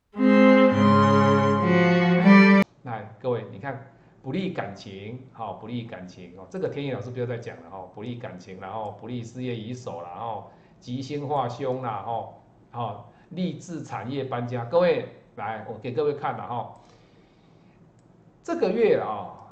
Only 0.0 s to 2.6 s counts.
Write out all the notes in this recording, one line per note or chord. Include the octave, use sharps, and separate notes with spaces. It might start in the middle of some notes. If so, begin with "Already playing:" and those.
G#3 C4
G#2 C#3 C6
F3 F#4
G3 A4 D5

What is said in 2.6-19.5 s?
那各位你看。不利感情，好，不利感情哦，这个天野老师不要再讲了哈，不利感情，然后不利事业已守了，然后吉星化凶了，哈，好，立志产业搬家，各位来，我给各位看了哈，这个月啊，